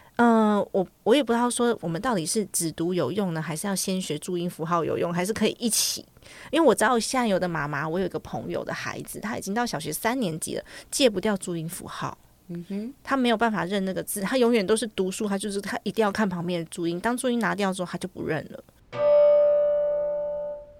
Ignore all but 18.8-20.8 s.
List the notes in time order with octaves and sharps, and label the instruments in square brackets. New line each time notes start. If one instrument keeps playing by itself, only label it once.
[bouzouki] F3 B3 D4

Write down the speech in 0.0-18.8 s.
嗯、我我也不知道说我们到底是只读有用呢，还是要先学注音符号有用，还是可以一起？因为我知道现在有的妈妈，我有一个朋友的孩子，他已经到小学三年级了，戒不掉注音符号。嗯哼，他没有办法认那个字，他永远都是读书，他就是他一定要看旁边的注音，当注音拿掉之后，他就不认了。